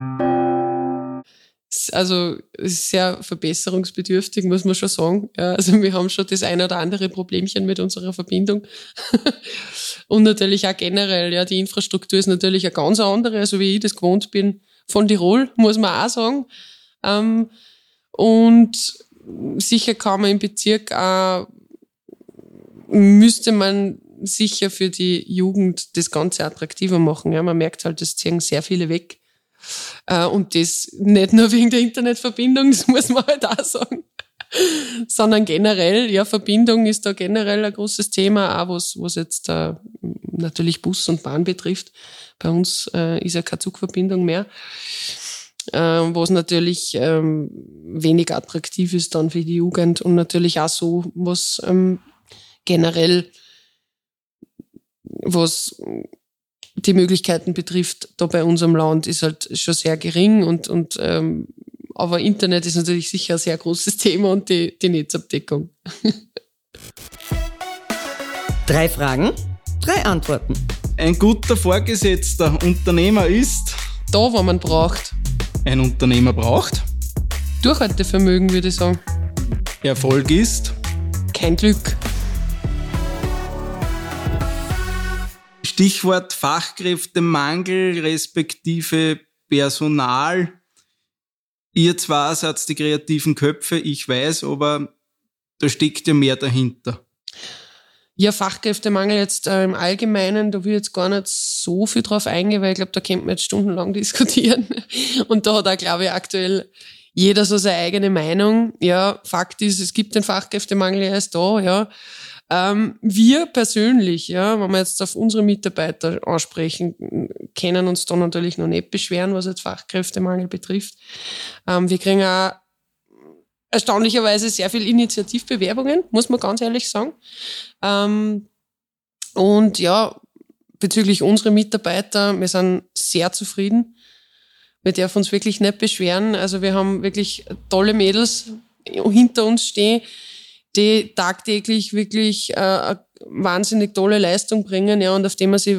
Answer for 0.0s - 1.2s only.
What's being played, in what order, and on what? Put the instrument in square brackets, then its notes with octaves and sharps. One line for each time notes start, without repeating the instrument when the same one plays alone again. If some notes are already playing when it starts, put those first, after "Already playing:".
Already playing: [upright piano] C3
[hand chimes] C4 F4 D5 G5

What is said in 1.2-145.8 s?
also sehr verbesserungsbedürftig, muss man schon sagen. Ja, also wir haben schon das eine oder andere Problemchen mit unserer Verbindung. und natürlich auch generell, ja, die Infrastruktur ist natürlich eine ganz andere, also wie ich das gewohnt bin von Tirol, muss man auch sagen. Ähm, und sicher kann man im Bezirk auch, müsste man sicher für die Jugend das Ganze attraktiver machen. Ja, man merkt halt, es ziehen sehr viele weg äh, und das nicht nur wegen der Internetverbindung, das muss man halt auch sagen, sondern generell, ja, Verbindung ist da generell ein großes Thema, auch was, was jetzt äh, natürlich Bus und Bahn betrifft. Bei uns äh, ist ja keine Zugverbindung mehr. Äh, was natürlich ähm, wenig attraktiv ist dann für die Jugend und natürlich auch so, was ähm, generell, was die Möglichkeiten betrifft, da bei unserem Land ist halt schon sehr gering und, und ähm, aber Internet ist natürlich sicher ein sehr großes Thema und die, die Netzabdeckung. Drei Fragen, drei Antworten. Ein guter Vorgesetzter Unternehmer ist da, wo man braucht. Ein Unternehmer braucht Durchhaltevermögen, würde ich sagen. Erfolg ist kein Glück. Stichwort Fachkräftemangel respektive Personal. Ihr zwar seid die kreativen Köpfe, ich weiß, aber da steckt ja mehr dahinter. Ja, Fachkräftemangel jetzt äh, im Allgemeinen, da will ich jetzt gar nicht so viel drauf eingehen, weil ich glaube, da könnte man jetzt stundenlang diskutieren. Und da hat auch, glaube ich, aktuell jeder so seine eigene Meinung. Ja, Fakt ist, es gibt den Fachkräftemangel, er ist da, ja. Ähm, wir persönlich, ja, wenn wir jetzt auf unsere Mitarbeiter ansprechen, können uns da natürlich noch nicht beschweren, was jetzt Fachkräftemangel betrifft. Ähm, wir kriegen auch erstaunlicherweise sehr viel Initiativbewerbungen, muss man ganz ehrlich sagen. Ähm, und ja, bezüglich unserer Mitarbeiter, wir sind sehr zufrieden. Wir dürfen uns wirklich nicht beschweren. Also wir haben wirklich tolle Mädels hinter uns stehen, die tagtäglich wirklich äh, eine wahnsinnig tolle Leistung bringen, ja, und auf die man sich